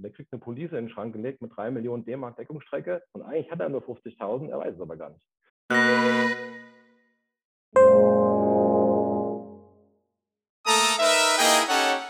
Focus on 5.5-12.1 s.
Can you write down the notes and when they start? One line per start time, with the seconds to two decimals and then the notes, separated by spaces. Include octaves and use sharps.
5.71 B2 A#3 B4 F#6 A#6
7.76 F#2 A#2 G#3 C5
10.67 A3 A#3 A4 A5 A#5 D#6
10.99 D#4 A#4 B4 E5
11.38 A#3 D#4 E4 G#4 D#5 G5
11.69 C#4 D#4 G4 A4 C#5 F#5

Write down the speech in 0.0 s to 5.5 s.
Der kriegt eine Police in den Schrank gelegt mit drei Millionen D-Mark Deckungsstrecke und eigentlich hat er nur 50.000, er weiß es aber gar nicht.